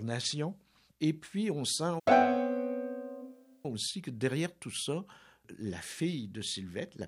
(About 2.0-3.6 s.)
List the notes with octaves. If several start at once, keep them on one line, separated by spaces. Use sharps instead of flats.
B3 C4 C#5 E5 F#5 G5